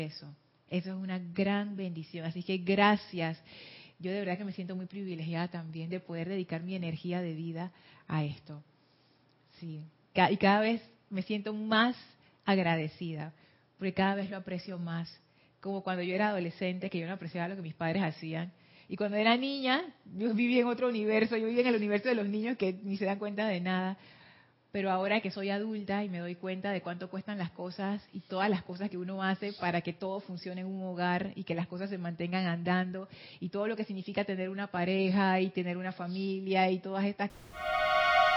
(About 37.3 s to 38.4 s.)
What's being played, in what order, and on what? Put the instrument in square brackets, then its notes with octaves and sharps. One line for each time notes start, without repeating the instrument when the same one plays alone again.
[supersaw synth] D#5 F5 F#5 C#6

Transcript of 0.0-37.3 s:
eso. Eso es una gran bendición. Así que gracias. Yo de verdad que me siento muy privilegiada también de poder dedicar mi energía de vida a esto. Sí. Y cada vez me siento más agradecida, porque cada vez lo aprecio más. Como cuando yo era adolescente, que yo no apreciaba lo que mis padres hacían. Y cuando era niña, yo vivía en otro universo, yo vivía en el universo de los niños que ni se dan cuenta de nada pero ahora que soy adulta y me doy cuenta de cuánto cuestan las cosas y todas las cosas que uno hace para que todo funcione en un hogar y que las cosas se mantengan andando y todo lo que significa tener una pareja y tener una familia y todas estas